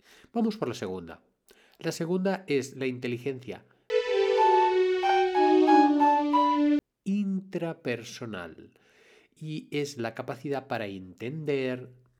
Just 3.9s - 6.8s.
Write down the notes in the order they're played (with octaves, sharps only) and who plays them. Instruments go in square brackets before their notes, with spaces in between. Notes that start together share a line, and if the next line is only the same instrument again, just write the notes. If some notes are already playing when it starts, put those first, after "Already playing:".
Already playing: [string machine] A4 B4
G4
[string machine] F#4 [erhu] A5
[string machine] F#4 [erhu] G5
[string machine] D#4 [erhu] G#5
[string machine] D4 [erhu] G#5
[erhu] A5
B5